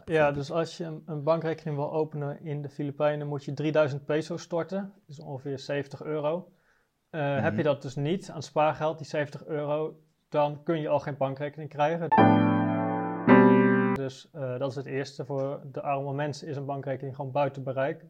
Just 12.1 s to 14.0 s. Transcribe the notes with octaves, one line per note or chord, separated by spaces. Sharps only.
A5
A2 F3 B3 D4 G5
B2 G3 C4